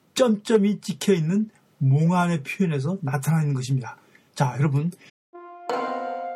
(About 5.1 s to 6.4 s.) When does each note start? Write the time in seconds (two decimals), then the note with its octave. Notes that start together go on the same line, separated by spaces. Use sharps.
5.34 F4
5.69 B3 C4 C5 D#5 F5 F#5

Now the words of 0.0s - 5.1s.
점점이 찍혀 있는 몽환의 표현에서 나타나 있는 것입니다. 자, 여러분,